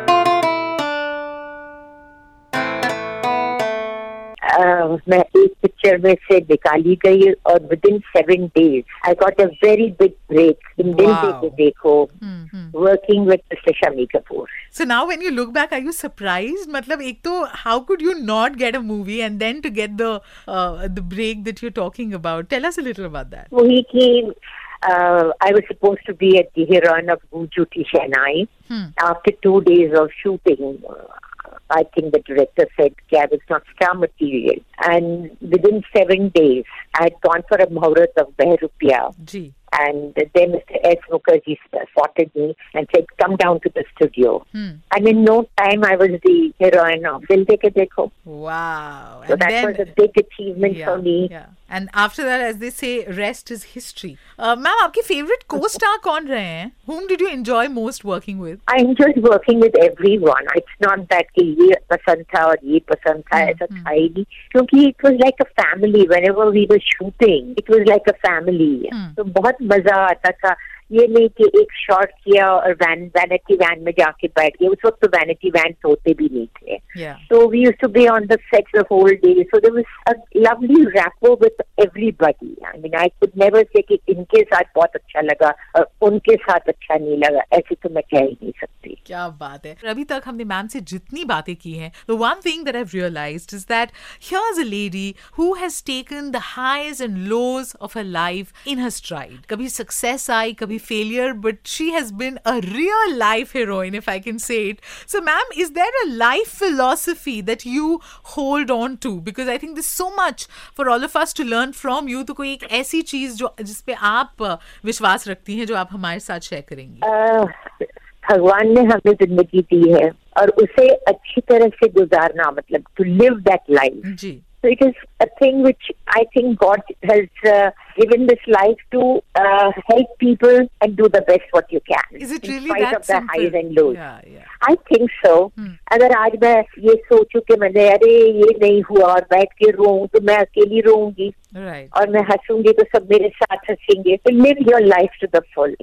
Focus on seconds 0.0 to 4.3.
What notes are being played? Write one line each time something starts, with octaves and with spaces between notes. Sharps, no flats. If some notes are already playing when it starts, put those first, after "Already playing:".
Already playing: B2 A3
F4
F4
E4
D4
A2 E3 A3 C4
B3
A3
B3
A3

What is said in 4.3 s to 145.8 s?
अ, मैं एक पिक्चर में से निकाली गई और within seven days I got a very big break in Dil Wow. Deke Dekho working with mister Shammi Kapoor So now when you look back, are you surprised? मतलब एक तो how could you not get a movie and then to get the uh, the break that you're talking about? Tell us a little about that. वही कि uh, I was supposed to be at the heroine of Gujuti Shenai. After two days of shooting, uh, I think the director said I was not star material. And within seven days, I had gone for a Muhurat of Behrupia. Gee. And then Mr. S. Mukherjee spotted me and said, come down to the studio. Hmm. And in no time, I was the heroine of Dil De Ke Dekho. Wow. So that was a big achievement yeah, for me. Yeah. And after that as they say rest is history ma'am आपके favourite co-star कौन रहे हैं? Whom did you enjoy most working with I enjoy working with every it's not that कि ये पसंद था और ये पसंद था ऐसा था ही क्योंकि it was like a family when we were shooting it was like a family तो बहुत मज़ा आता था। ये नहीं कि एक शॉर्ट किया और वैन वैनिटी वैन में जाके बैठ गया। उस वक्त तो वैनिटी वैन होते भी नहीं थे। तो we used to be on the set the whole day so there lovely rapport with everybody I mean I could never say इनके साथ बहुत अच्छा लगा और उनके साथ अच्छा नहीं लगा। ऐसे तो मैं कह ही नहीं सकती। क्या बात है। अभी तक हमने मैम से जितनी बातें की हैं the one thing that I realised is that here's a lady who has taken the highs and lows of her life in her stride कभी सक्सेस आई कभी failure but she has been a real life heroine if I can say it so ma'am is there a life philosophy that you hold on to because I think there's so much for all of us to learn from you. तो कोई एक ऐसी चीज़ जो जिस पे आप विश्वास रखती हैं जो आप हमारे साथ शेयर करेंगी? अह, भगवान ने हमें जिंदगी दी है और उसे अच्छी तरह से गुजारना मतलब to live that life ji So it is a thing which I think God has uh, given this life to uh, help people and do the best what you can. Is it in really spite that of the simple? highs and lows. Yeah, yeah. I think so. अगर आज मैं ये सोचूं कि मैंने अरे ये नहीं हुआ और बैठ के रोऊं तो मैं अकेली रोऊँगी Right. और मैं हंसूँगी तो सब मेरे साथ हंसेंगे तो live your life to the full.